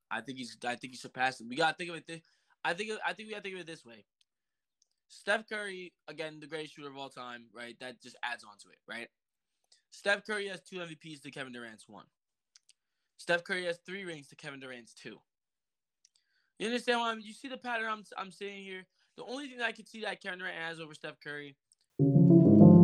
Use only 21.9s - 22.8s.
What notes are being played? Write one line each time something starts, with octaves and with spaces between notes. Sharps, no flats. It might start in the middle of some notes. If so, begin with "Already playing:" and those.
C#3
F3
E4
G#2
F3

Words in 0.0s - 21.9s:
I think he's. I think he surpassed him. We gotta think of it. I think. I think we gotta think of it this way. Steph Curry, again, the greatest shooter of all time, right? That just adds on to it, right? Steph Curry has two MVPs to Kevin Durant's one. Steph Curry has three rings to Kevin Durant's two. You understand why I'm? You see the pattern I'm I'm saying here. The only thing I can see that Kevin Durant has over Steph Curry